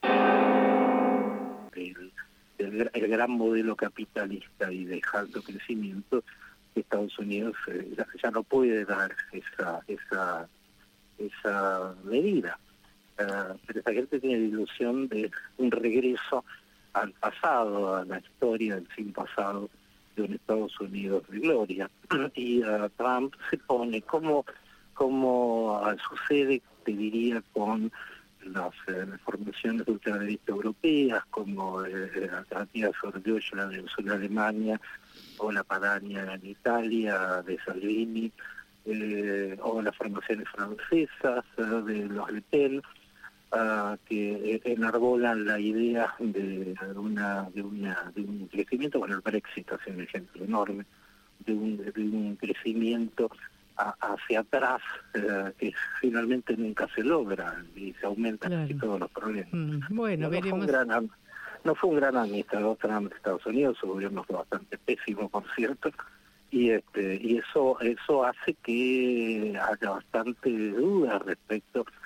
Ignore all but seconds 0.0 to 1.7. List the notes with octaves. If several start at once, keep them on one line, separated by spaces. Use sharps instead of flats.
G#3 A3 B3 C4 G4